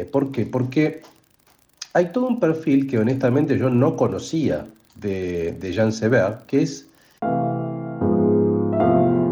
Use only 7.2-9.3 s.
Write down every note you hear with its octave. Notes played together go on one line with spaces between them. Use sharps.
C3 E3 A3 F5
G#2 F3 G#3 B3
E5
E2 C3 F3 A3 F5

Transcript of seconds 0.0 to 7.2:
¿Por qué? Porque hay todo un perfil que honestamente yo no conocía de, Jean Sever, que es